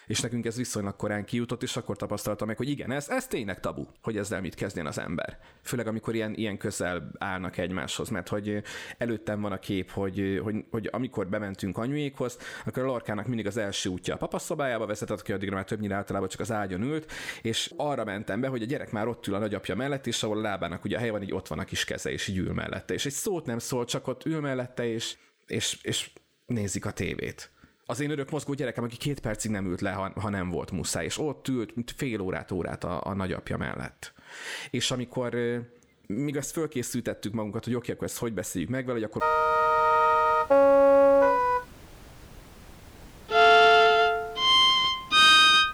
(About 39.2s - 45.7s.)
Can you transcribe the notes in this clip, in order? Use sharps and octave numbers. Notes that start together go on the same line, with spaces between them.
A#4 D#5
C#4
B4
A4 F5
C6
D#6 G6